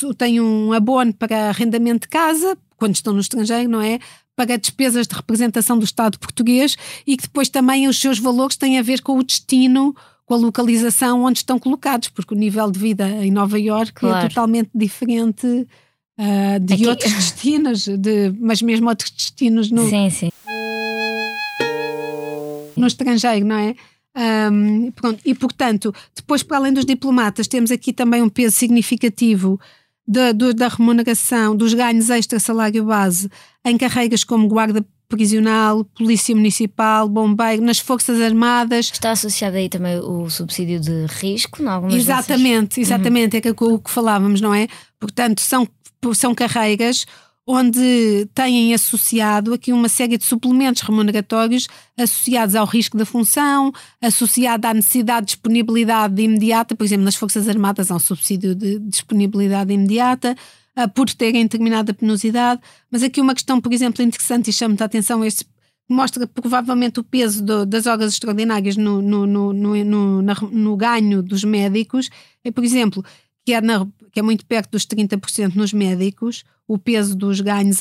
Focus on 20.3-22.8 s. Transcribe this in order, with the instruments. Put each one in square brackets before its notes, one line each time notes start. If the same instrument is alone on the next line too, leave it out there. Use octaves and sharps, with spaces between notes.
[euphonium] A3 [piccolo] G#5
[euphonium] D3 [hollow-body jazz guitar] A#4